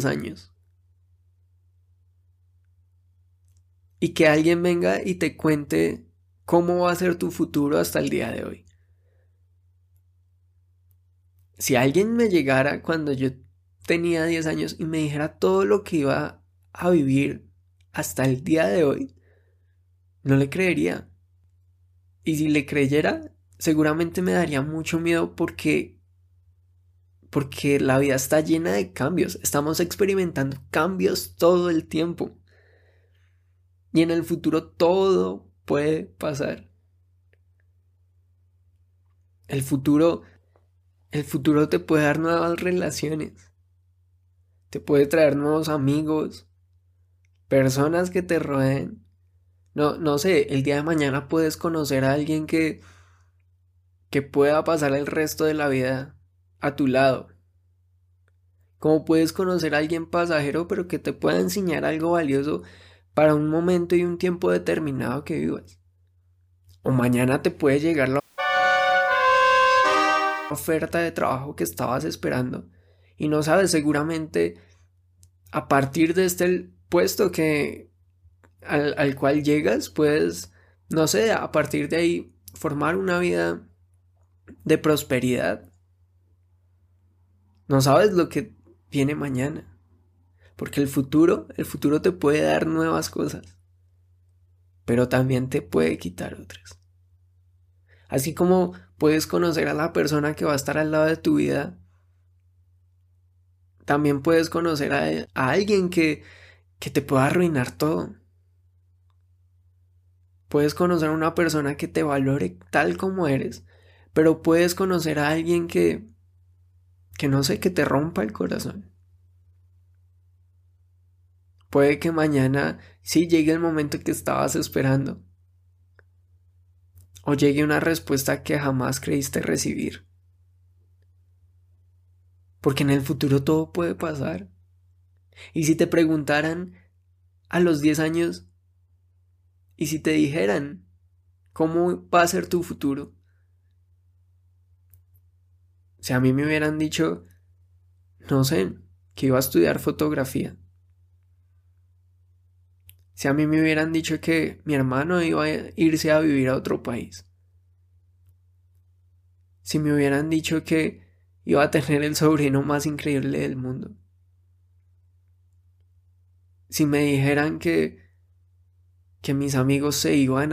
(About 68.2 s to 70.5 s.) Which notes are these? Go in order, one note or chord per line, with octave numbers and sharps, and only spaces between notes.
C#5 D5 F#5
C5 C#5
D#4 G4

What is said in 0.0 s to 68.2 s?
años. Y que alguien venga y te cuente cómo va a ser tu futuro hasta el día de hoy si alguien me llegara cuando yo tenía 10 años y me dijera todo lo que iba a vivir hasta el día de hoy, no le creería. Y si le creyera, seguramente me daría mucho miedo porque porque la vida está llena de cambios, estamos experimentando cambios todo el tiempo. Y en el futuro todo puede pasar. El futuro el futuro te puede dar nuevas relaciones. Te puede traer nuevos amigos, personas que te rodeen. No, no sé, el día de mañana puedes conocer a alguien que que pueda pasar el resto de la vida a tu lado. Como puedes conocer a alguien pasajero, pero que te pueda enseñar algo valioso para un momento y un tiempo determinado que vivas. O mañana te puede llegar la